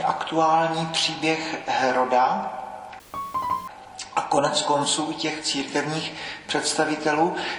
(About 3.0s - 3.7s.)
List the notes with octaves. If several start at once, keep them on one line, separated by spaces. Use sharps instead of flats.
C#6
C6
B5
C6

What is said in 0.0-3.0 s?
aktuální příběh Heroda